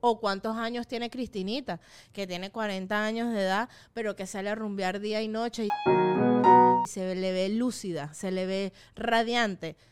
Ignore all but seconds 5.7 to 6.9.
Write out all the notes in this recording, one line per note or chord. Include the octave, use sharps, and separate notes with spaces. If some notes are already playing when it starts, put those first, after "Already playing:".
Already playing: G#5
D#3 F#3 A#3
B2 G#3 B3
B2 F#3 B3 A#5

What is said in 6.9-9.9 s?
se le ve lúcida, se le ve radiante?